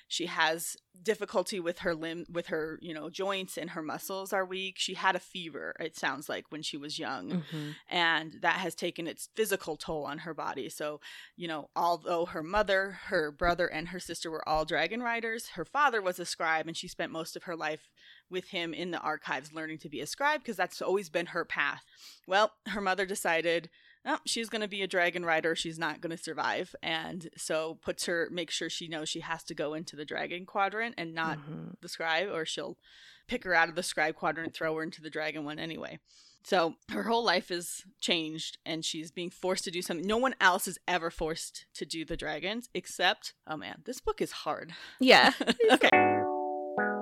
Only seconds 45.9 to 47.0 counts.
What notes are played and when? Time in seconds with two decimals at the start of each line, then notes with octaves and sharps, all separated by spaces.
45.92 G#2 G#3 B3 D4 F#4
46.78 G#3 B3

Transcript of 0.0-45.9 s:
She has difficulty with her limb, with her you know joints, and her muscles are weak. She had a fever. It sounds like when she was young Mhm. and that has taken its physical toll on her body. So, you know, although her mother, her brother, and her sister were all dragon riders, her father was a scribe, and she spent most of her life with him in the archives learning to be a scribe because that's always been her path. Well, her mother decided. Oh, she's going to be a dragon rider. She's not going to survive. And so puts her, makes sure she knows she has to go into the dragon quadrant and not Mhm. the scribe, or she'll pick her out of the scribe quadrant, throw her into the dragon one anyway. So her whole life is changed, and she's being forced to do something. No one else is ever forced to do the dragons, except oh man, this book is hard. Yeah. It's Okay.